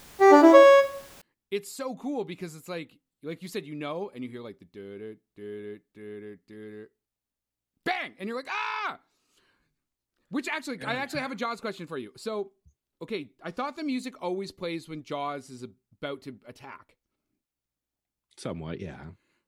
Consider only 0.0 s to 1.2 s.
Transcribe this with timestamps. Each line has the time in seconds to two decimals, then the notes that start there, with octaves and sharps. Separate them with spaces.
0.20 G4
0.31 D4
0.42 E4
0.53 C#5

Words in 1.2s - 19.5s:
it's so cool because it's like like you said, you know, and you hear like the do do do do bang, and you're like ah. Which actually, I actually have a Jaws question for you. So, okay, I thought the music always plays when Jaws is about to attack. Somewhat, yeah.